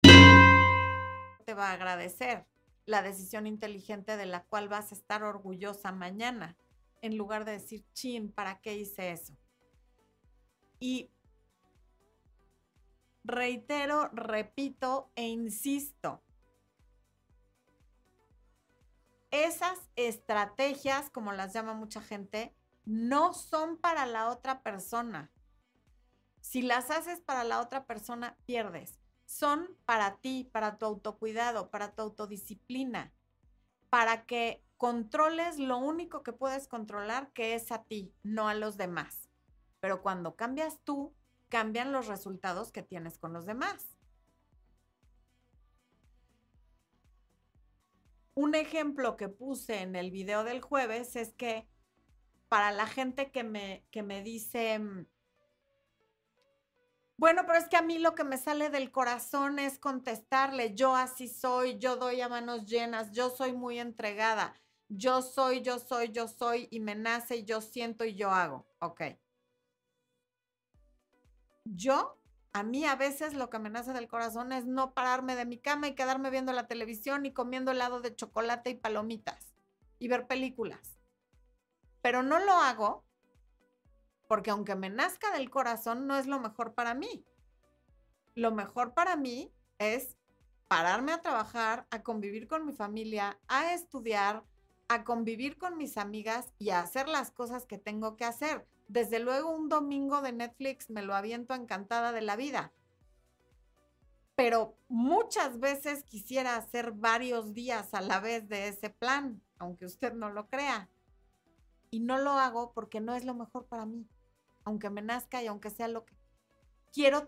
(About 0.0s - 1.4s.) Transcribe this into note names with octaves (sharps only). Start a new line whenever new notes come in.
F#2 C5 B5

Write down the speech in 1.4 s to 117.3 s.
te va a agradecer. La decisión inteligente de la cual vas a estar orgullosa mañana, en lugar de decir, chin, ¿para qué hice eso? Y reitero, repito e insisto. Esas estrategias, como las llama mucha gente, no son para la otra persona. Si las haces para la otra persona, pierdes. Son para ti, para tu autocuidado, para tu autodisciplina, para que controles lo único que puedes controlar, que es a ti, no a los demás. Pero cuando cambias tú, cambian los resultados que tienes con los demás. Un ejemplo que puse en el video del jueves es que para la gente que me, que me dice, mm, bueno, pero es que a mí lo que me sale del corazón es contestarle, yo así soy, yo doy a manos llenas, yo soy muy entregada, yo soy, yo soy, yo soy, y me nace, y yo siento y yo hago. Ok yo, a mí a veces lo que me nace del corazón es no pararme de mi cama y quedarme viendo la televisión y comiendo helado de chocolate y palomitas y ver películas. Pero no lo hago porque aunque me nazca del corazón, no es lo mejor para mí. Lo mejor para mí es pararme a trabajar, a convivir con mi familia, a estudiar, a convivir con mis amigas y a hacer las cosas que tengo que hacer. Desde luego un domingo de Netflix me lo aviento encantada de la vida. Pero muchas veces quisiera hacer varios días a la vez de ese plan, aunque usted no lo crea. Y no lo hago porque no es lo mejor para mí, aunque me nazca y aunque sea lo que quiero